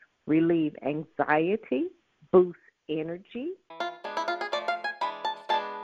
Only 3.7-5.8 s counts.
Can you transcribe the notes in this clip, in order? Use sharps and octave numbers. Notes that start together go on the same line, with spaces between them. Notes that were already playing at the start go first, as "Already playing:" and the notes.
Already playing: E3
F4
G#3 B3 D4
E4
F4
G#4
F3 A3 D5
F5
G#5
E3 G#3 D4 B5
A5
G#3 B3 D4 A5